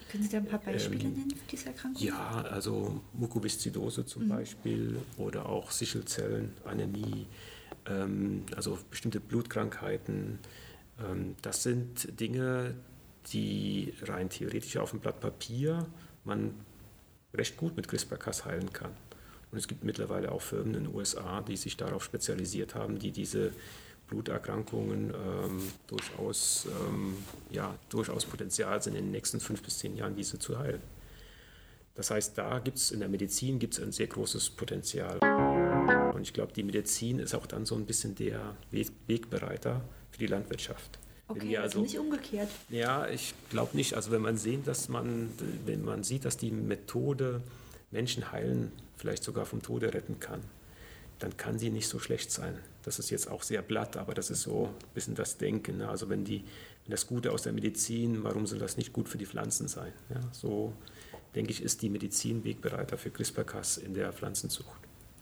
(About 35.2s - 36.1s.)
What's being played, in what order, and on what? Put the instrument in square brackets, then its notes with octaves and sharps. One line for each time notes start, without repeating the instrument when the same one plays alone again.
[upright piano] G#3 [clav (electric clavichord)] C#4
[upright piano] C#2
F3
C#3
[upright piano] G#3 [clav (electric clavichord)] B3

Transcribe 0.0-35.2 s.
Können Sie da ein paar Beispiele ähm, nennen für diese Erkrankungen? Ja, also Mukoviszidose zum mhm. Beispiel oder auch Sichelzellenanämie, ähm, also bestimmte Blutkrankheiten. Ähm, das sind Dinge, die rein theoretisch auf dem Blatt Papier man recht gut mit CRISPR-Cas heilen kann. Und es gibt mittlerweile auch Firmen in den USA, die sich darauf spezialisiert haben, die diese Bluterkrankungen ähm, durchaus, ähm, ja, durchaus Potenzial sind, in den nächsten fünf bis zehn Jahren diese zu heilen. Das heißt, da gibt es in der Medizin gibt's ein sehr großes Potenzial.